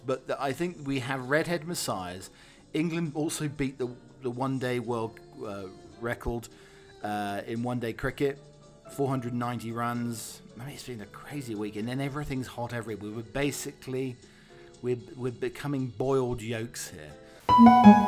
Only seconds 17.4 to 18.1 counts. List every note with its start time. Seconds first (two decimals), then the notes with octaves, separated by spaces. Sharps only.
17.49 B5
17.58 A#3
17.66 F#5
17.84 G#3 G#5